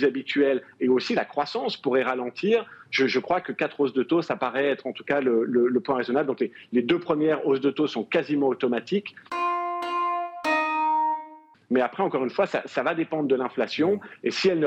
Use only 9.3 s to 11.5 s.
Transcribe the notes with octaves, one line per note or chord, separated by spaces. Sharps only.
F4
F4
D#4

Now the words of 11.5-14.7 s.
mais après, encore une fois, ça, ça va dépendre de l'inflation et si elle ne